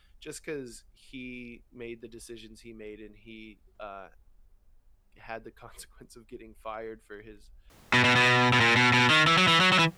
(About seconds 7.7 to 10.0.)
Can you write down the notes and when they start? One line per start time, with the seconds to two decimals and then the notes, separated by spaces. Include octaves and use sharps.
7.94 B2
8.05 B2
8.16 B2
8.53 B2
8.61 A#2
8.76 B2
8.94 B2
9.10 D#3
9.27 E3
9.38 F#3
9.48 E3
9.60 F#3
9.72 F#3
9.79 E3